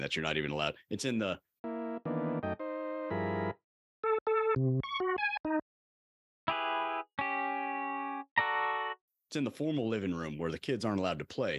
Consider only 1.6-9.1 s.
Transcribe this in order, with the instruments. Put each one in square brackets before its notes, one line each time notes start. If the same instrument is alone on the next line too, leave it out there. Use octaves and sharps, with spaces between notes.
[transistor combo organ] A#3 E4
D#3 E3 A#3 B3 D4
F#2 A3 D#4 D#5 G5
D#4 C5
G2 F3 E4 G#4 A#4 B5
[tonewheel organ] A4
A4
C3
C#6
F#4
G#5
D#4
[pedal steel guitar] E4 G4 G#4 B4
C#4 G4
F#4 A4 D5 A#5